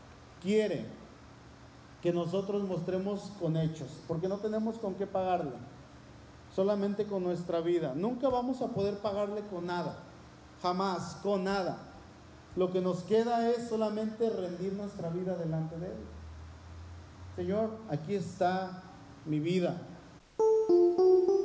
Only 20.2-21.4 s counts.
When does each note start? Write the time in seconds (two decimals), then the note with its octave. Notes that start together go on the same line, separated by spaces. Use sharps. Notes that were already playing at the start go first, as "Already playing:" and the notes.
20.39 A4
20.69 F4
20.98 F#4
21.28 G4